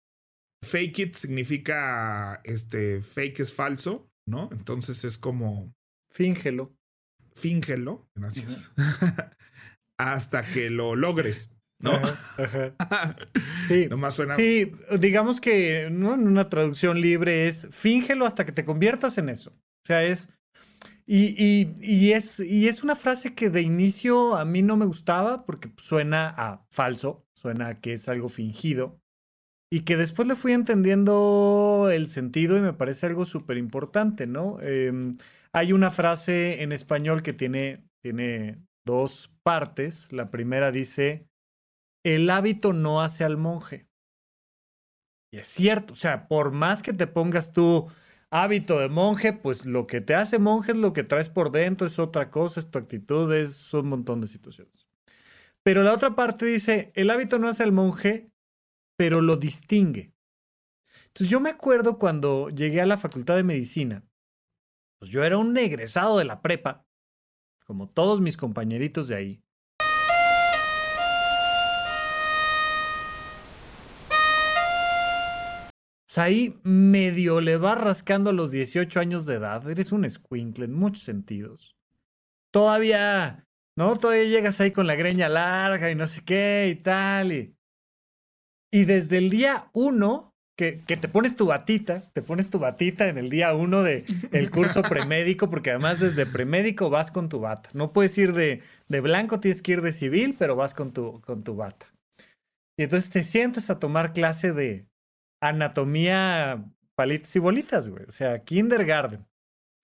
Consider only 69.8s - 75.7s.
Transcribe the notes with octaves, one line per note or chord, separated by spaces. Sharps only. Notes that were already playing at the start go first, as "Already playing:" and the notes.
Already playing: D#5
F5
D#5
F5
D#5
D#5
F5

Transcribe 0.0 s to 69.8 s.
Fake it significa. Este. Fake es falso, ¿no? Entonces es como. Fíngelo. Fíngelo. Gracias. Hasta que lo logres. ¿no? Sí, suena... sí, digamos que ¿no? en una traducción libre es fíngelo hasta que te conviertas en eso. O sea, es Y, es, y es una frase que de inicio a mí no me gustaba porque suena a falso, suena a que es algo fingido. Y que después le fui entendiendo el sentido y me parece algo súper importante, ¿no? Em, hay una frase en español que tiene, tiene dos partes. La primera dice, el hábito no hace al monje. Y es cierto, o sea, por más que te pongas tú hábito de monje, pues lo que te hace monje es lo que traes por dentro, es otra cosa, es tu actitud, es un montón de situaciones. Pero la otra parte dice, el hábito no hace al monje, pero lo distingue. Entonces yo me acuerdo cuando llegué a la facultad de medicina, pues yo era un egresado de la prepa, como todos mis compañeritos de ahí.